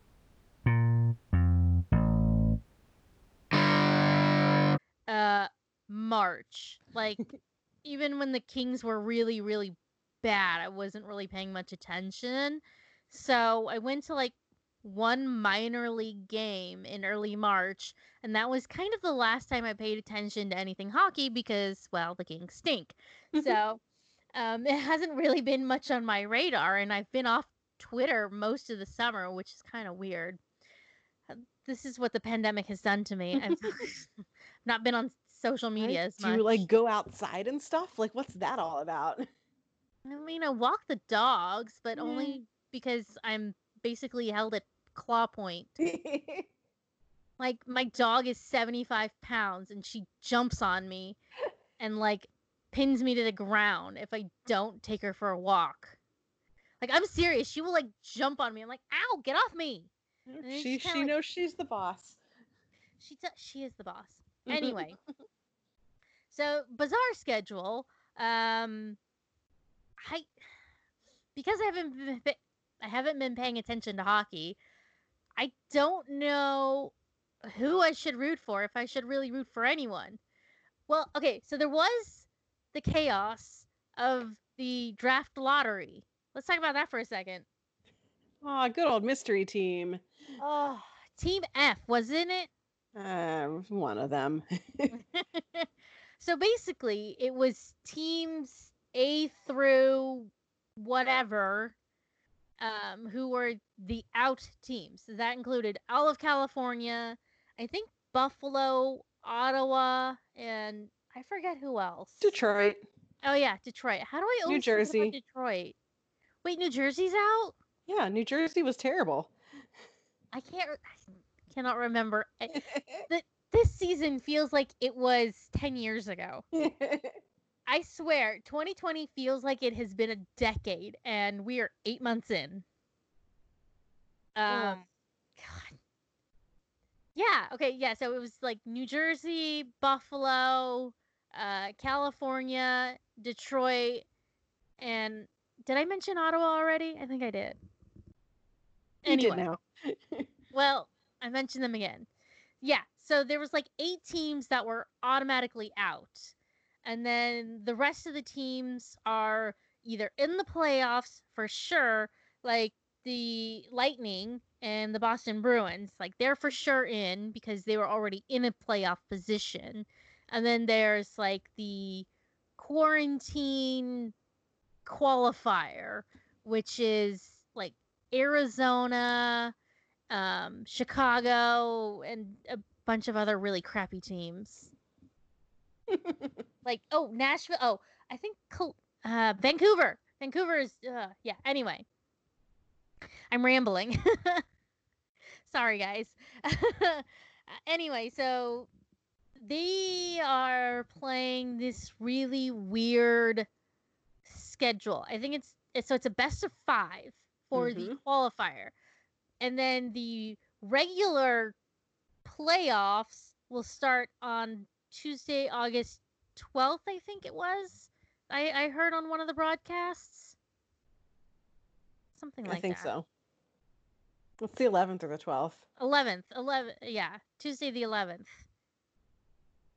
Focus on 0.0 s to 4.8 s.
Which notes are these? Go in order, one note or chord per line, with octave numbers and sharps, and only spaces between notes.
A#2
F2
A1
D3 G3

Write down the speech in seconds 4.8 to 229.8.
uh March. Like even when the Kings were really really bad, I wasn't really paying much attention. So I went to like one minor league game in early March, and that was kind of the last time I paid attention to anything hockey because, well, the Kings stink. So um, it hasn't really been much on my radar, and I've been off Twitter most of the summer, which is kind of weird. Uh, This is what the pandemic has done to me. I've not been on social media Right? as do you like go outside and stuff like what's that all about I mean, I walk the dogs, but Yeah. only because I'm basically held at claw point. Like my dog is 75 pounds and she jumps on me and like pins me to the ground if I don't take her for a walk. Like I'm serious. She will like jump on me. I'm like, ow, get off me. she she like- knows she's the boss She t- she is the boss. Anyway. so bizarre schedule. Um I because I haven't been, I haven't been paying attention to hockey. I don't know who I should root for if I should really root for anyone. Well, okay, so there was the chaos of the draft lottery. Let's talk about that for a second. oh good old mystery team Oh, Team F, wasn't it? uh, one of them so basically, it was teams A through whatever um, who were the out teams. So that included all of California, I think Buffalo, Ottawa, and I forget who else. detroit Oh yeah, Detroit. How do I New always forget about Jersey. Detroit? Wait, New Jersey's out? yeah new jersey was terrible I can't. I cannot remember. I- This season feels like it was ten years ago. I swear, 2020 feels like it has been a decade, and we are eight months in. Um, God. Yeah. Okay. Yeah. So it was like New Jersey, Buffalo, uh, California, Detroit, and did I mention Ottawa already? I think I did. You did Anyway, now. well, I mentioned them again. Yeah, so there was like eight teams that were automatically out. And then the rest of the teams are either in the playoffs for sure, like the Lightning and the Boston Bruins, like they're for sure in because they were already in a playoff position. And then there's like the quarantine qualifier, which is like Arizona, um, Chicago, and a bunch of other really crappy teams. like oh Nashville. Oh, I think uh, Vancouver. Vancouver is uh, yeah. Anyway, I'm rambling. Sorry, guys. anyway, so they are playing this really weird schedule. I think it's, it's so it's a best of five for the Mhm. qualifier, and then the regular playoffs will start on Tuesday, August twelfth. I think it was. I I heard on one of the broadcasts. Something like that. I think that. so. It's the 11th or the 12th. 11th 11 yeah tuesday the 11th